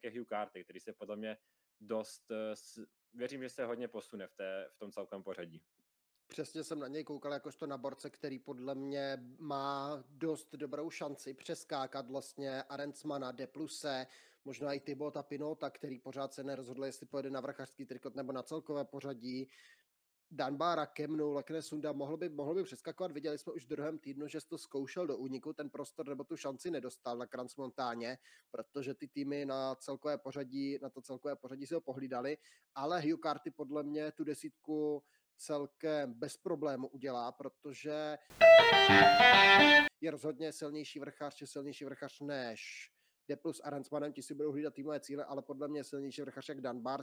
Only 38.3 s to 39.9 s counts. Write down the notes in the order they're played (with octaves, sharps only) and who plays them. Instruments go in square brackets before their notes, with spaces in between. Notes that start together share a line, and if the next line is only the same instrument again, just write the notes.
[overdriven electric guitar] E5
A#4
G4
G2
F5
B3
G3
D4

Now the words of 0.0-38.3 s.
je Hugh Carty, který se podle mě dost, eh, věřím, že se hodně posune v, té, v tom celkovém pořadí. Přesně jsem na něj koukal jakožto na borce, který podle mě má dost dobrou šanci přeskákat vlastně Arencmana, Depluse, možná i Tybota Pinota, který pořád se nerozhodl, jestli pojede na vrchařský trikot nebo na celkové pořadí. Danbára, Kemnu, Leknesunda mohl by, mohl by přeskakovat. Viděli jsme už v druhém týdnu, že to zkoušel do úniku, ten prostor nebo tu šanci nedostal na Kransmontáně, protože ty týmy na celkové pořadí, na to celkové pořadí si ho pohlídali, ale Hugh Carty podle mě tu desítku celkem bez problému udělá, protože